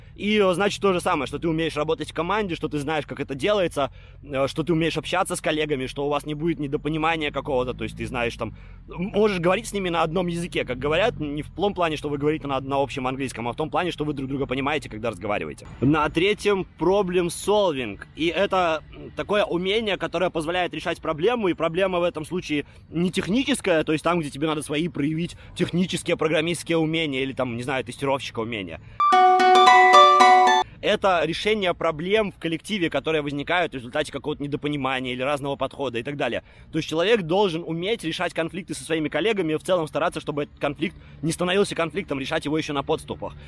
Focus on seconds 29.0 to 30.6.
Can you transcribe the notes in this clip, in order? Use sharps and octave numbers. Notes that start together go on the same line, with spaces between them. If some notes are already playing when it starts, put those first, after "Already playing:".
Already playing: D6
F#4
F#4
D6
F#4 B5
D5 D6
F#4 B5
A5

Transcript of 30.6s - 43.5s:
это решение проблем в коллективе, которые возникают в результате какого-то недопонимания или разного подхода и так далее. То есть человек должен уметь решать конфликты со своими коллегами и в целом стараться, чтобы этот конфликт не становился конфликтом, решать его еще на подступах.